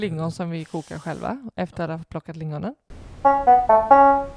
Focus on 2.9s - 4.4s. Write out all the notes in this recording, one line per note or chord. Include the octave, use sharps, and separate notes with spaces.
C#4
B3
A3
C#4